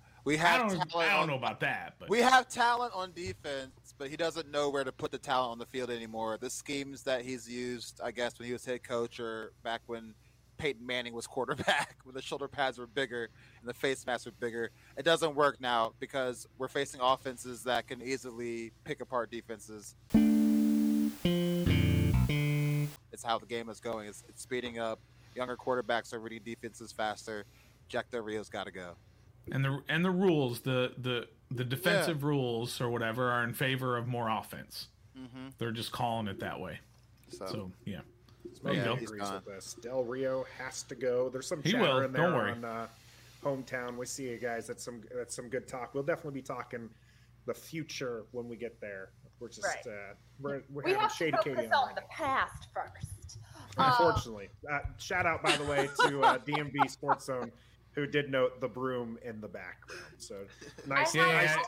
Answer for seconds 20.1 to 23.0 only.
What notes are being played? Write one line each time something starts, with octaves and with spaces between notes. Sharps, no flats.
A3 D4
F3
F2 A2 D3
B1
D3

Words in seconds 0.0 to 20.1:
we I have don't, talent I don't on- know about that, but We have talent on defense, but he doesn't know where to put the talent on the field anymore. The schemes that he's used, I guess, when he was head coach or back when Peyton Manning was quarterback, when the shoulder pads were bigger and the face masks were bigger, it doesn't work now because we're facing offenses that can easily pick apart defenses.